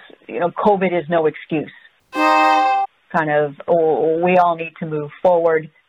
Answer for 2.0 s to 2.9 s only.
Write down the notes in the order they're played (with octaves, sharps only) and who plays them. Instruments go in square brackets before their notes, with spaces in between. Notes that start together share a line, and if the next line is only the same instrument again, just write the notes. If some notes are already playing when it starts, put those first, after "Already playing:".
[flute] D#4 [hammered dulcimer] G4 [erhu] C5